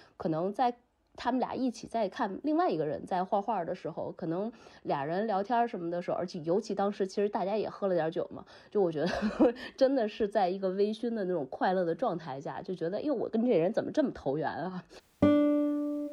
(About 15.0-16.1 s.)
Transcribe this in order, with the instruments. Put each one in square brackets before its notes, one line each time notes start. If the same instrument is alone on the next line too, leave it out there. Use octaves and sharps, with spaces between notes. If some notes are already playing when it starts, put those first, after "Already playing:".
[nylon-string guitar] D4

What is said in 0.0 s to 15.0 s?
可能在。他们俩一起在看另外一个人在画画的时候，可能俩人聊天什么的时候，而且尤其当时其实大家也喝了点酒嘛，就我觉得真的是在一个微醺的那种快乐的状态下，就觉得，哎，我跟这人怎么这么投缘啊？